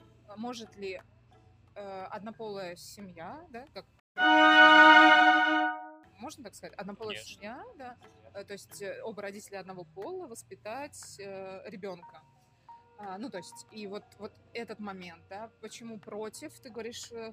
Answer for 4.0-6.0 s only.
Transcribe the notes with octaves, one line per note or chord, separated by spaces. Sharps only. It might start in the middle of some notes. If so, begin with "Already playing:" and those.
D#4 F#5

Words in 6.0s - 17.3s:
можно так сказать, однополая Конечно. семья, да, э, то есть э, оба родителя одного пола воспитать э, ребенка. А, ну, то есть, и вот, вот этот момент, да, почему против, ты говоришь, э,